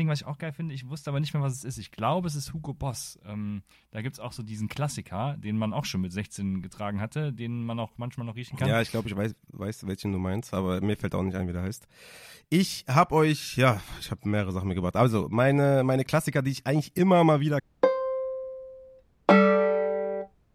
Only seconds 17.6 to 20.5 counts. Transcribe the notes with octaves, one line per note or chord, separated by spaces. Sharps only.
C5
G3 G4 A4